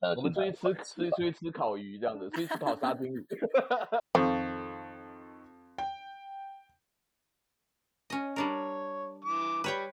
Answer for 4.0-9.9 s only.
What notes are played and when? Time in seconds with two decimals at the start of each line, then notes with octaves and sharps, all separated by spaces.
4.15 F2 D#3 F3 A4 C#6
5.78 G5
8.10 C#4 D#5
8.36 G3 D4 A#4 C#5
9.24 E3 D6
9.64 G3 B4 C#5 G5